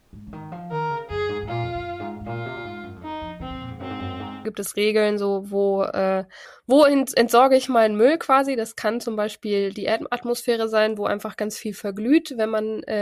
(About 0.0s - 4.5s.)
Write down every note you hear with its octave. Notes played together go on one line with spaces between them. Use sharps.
G#2
C#3
D#3
F3
D#3 A#4
C#3
F#2 G#4
G#2
G#2
A#2 F4
F2
F#2
G#2
G#2
A#2 F4
C3
A#2
G#2
F#2
F2
D#4
F2
C#3 C4
C3
A#2
G#2
F#2 C4
G#2
F#2
G#2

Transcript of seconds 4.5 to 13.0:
gibt es Regeln, so wo äh, wo ent entsorge ich meinen Müll quasi. Das kann zum Beispiel die Erdatmosphäre sein, wo einfach ganz viel verglüht, wenn man äh,